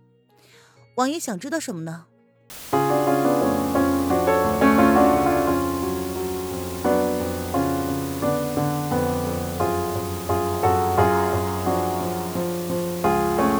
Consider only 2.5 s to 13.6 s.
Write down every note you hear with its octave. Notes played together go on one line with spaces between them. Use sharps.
C#3 F4 G#4
D4 F#4
C#3 C#4 F4
B3 D4
F2 A3 C#4
F2 C#4 F4
F3 D4 F#4
A4 C#5
D2
A3 C#4
D2 C#4 F4
D4 F#4
C#3
F4
D4 F#4
F2 C#4 F4
F#3
F#3
F2
F#3 B3 D4
F2
C#3 C#4 F4
C#3
D3 B3 D4
D3
F2 B3
F2
F#2 F4 G#4
F#2
F#2 F4 G#4
F#2 F#4 A4
F#2 F4 G#4
F#2
F3 D4 F#4
F3
F3
F3
C#2 F4 G#4
A3 C#4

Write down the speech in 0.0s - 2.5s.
王爷想知道什么呢？